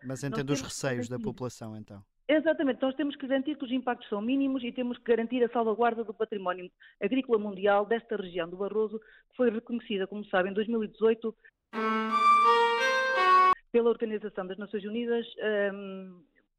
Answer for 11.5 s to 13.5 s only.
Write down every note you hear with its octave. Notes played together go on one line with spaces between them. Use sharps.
A3
D6
A#4
C5
F#4